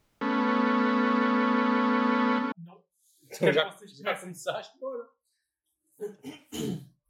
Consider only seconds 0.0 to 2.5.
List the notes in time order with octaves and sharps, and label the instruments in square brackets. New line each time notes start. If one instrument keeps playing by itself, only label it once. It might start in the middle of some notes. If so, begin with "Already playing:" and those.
[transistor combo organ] A3 B3 C#4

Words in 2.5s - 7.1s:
Não. Então, já, já comecem. começaste? Bora.